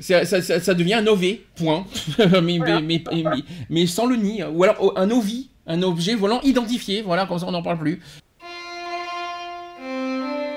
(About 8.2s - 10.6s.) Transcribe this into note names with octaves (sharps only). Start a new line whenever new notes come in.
F4
F4
C4
D4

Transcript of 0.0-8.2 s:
Ça, ça- ça- ça devient un OV, point. mais, Voilà. mais, mais, mais- mais sans le nid. Ou alors oh, un OVI, un objet volant identifié. Voilà, comme ça on n'en parle plus.